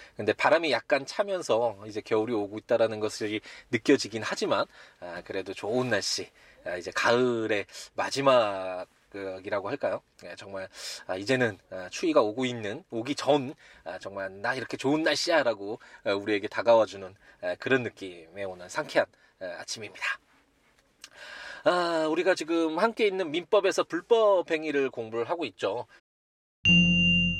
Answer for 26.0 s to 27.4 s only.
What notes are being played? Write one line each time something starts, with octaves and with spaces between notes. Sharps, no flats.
F#1 F3 F7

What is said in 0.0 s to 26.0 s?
근데 바람이 약간 차면서 이제 겨울이 오고 있다라는 것이 느껴지긴 하지만 아, 그래도 좋은 날씨 아, 이제 가을의 마지막 이라고 할까요? 예, 정말 아, 이제는 아, 추위가 오고 있는 오기 전 아, 정말 나 이렇게 좋은 날씨야라고 아, 우리에게 다가와주는 아, 그런 느낌의 오는 상쾌한 아, 아침입니다. 아, 우리가 지금 함께 있는 민법에서 불법 행위를 공부를 하고 있죠.